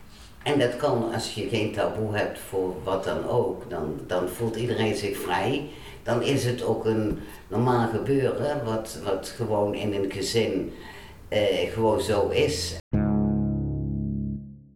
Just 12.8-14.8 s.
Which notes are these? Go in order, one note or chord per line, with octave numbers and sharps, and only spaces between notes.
C#2 G#2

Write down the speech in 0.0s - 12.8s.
En dat kan als je geen taboe hebt voor wat dan ook, dan, dan voelt iedereen zich vrij. Dan is het ook een normaal gebeuren, wat, wat gewoon in een gezin eh, gewoon zo is.